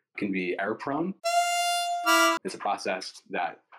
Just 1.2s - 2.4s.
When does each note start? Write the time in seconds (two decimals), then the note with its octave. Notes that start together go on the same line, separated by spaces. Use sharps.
1.26 F5
2.06 E4 D6 F6